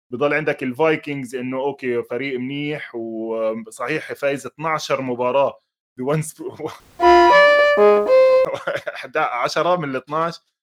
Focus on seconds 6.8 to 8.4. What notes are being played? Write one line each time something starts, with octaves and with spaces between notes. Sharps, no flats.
F4 B5
D5
G#3
C5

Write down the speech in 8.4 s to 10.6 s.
10 من ال 12